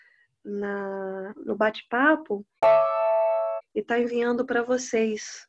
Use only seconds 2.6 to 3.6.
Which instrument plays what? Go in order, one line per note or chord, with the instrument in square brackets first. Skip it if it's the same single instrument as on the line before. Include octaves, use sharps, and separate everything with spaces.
[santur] C#5 E5 A5 D6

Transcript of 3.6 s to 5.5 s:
e estar tá enviando para vocês.